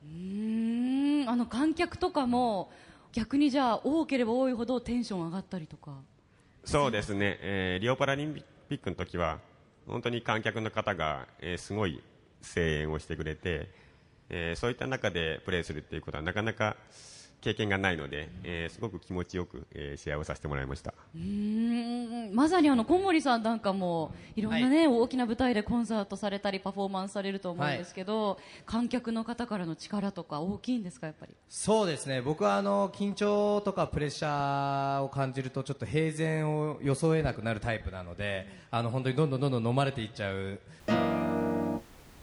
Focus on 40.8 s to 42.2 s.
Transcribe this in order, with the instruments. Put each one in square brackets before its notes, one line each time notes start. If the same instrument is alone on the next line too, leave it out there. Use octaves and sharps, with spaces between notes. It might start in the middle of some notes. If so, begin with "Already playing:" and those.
[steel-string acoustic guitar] F#2 E3 A#3 D4 D#5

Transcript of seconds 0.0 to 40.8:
うーん。あの観客とかも逆にじゃあ多ければ多いほどテンション上がったりとか。そうですね、えーリオパラリンピックの時は本当に観客の方が、えーすごい声援をしてくれて、えーそういった中でプレーするっていうことはなかなか経験がないので、えーすごく気持ちよく、えー試合をさせてもらいました。うーん。まさにあの小森さんなんかもいろんなね、大きな舞台でコンサートされたりパフォーマンスされると思うんですけど、観客の方からの力とか大きいんですかやっぱり？そうですね。僕はあの緊張とかプレッシャーを感じるとちょっと平然を装えなくなるタイプなのであの本当にどんどんどんどん飲まれていっちゃう